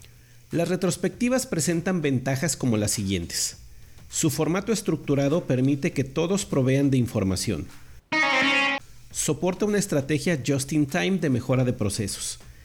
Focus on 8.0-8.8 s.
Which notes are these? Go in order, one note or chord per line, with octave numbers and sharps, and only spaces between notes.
D#4
C#4
C4
C#4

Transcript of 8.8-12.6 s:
Soporta una estrategia just-in-time de mejora de procesos.